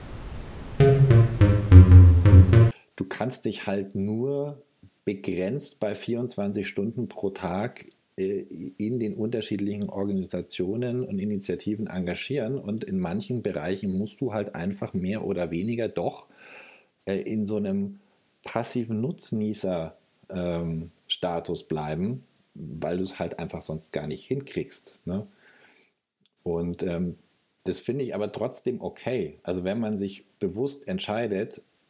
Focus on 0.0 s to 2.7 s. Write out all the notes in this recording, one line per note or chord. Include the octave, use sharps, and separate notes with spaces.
C#3
C3
C#3
A#2
G#2
F#2
F#2
F2
G#2
F#2
A#2